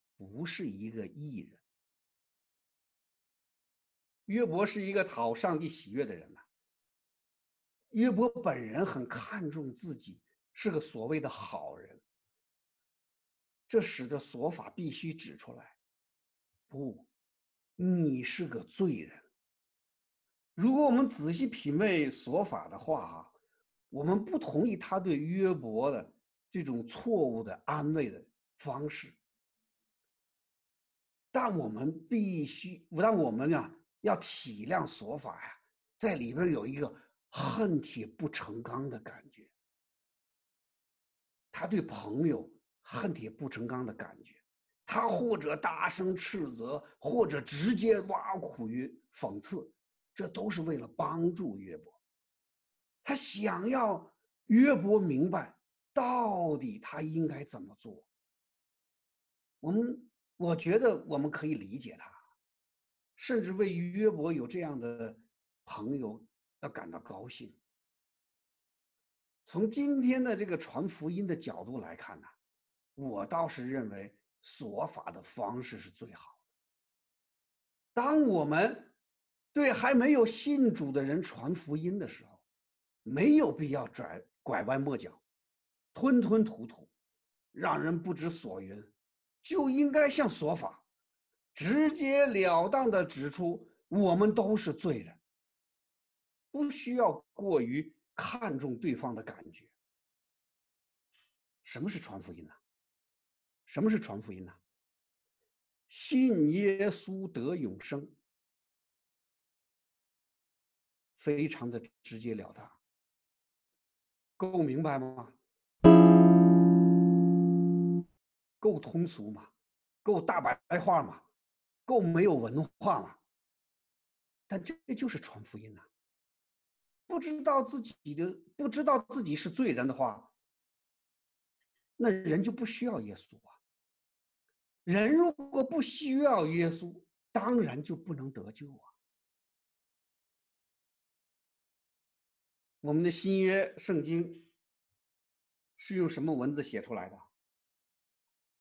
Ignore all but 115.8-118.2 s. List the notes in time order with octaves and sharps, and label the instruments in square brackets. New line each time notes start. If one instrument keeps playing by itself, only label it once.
[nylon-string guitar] F3 C#4 D#4 E4 G#4